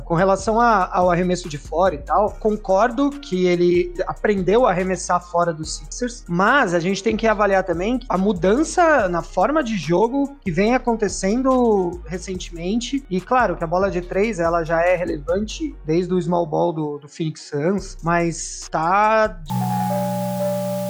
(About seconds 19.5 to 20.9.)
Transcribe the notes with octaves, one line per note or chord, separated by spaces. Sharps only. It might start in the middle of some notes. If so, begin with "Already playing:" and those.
Already playing: B2 F#3 G#5 A5
F#5
G#5
F#5
D5
D5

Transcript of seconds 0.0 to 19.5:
Com relação a- ao arremesso de fora e tal, concordo que ele aprendeu a arremessar fora dos Sixers, mas a gente tem que avaliar também a mudança na forma de jogo que vem acontecendo recentemente. E claro que a bola de três ela já é relevante desde o small ball do, do Phoenix Suns, mas tá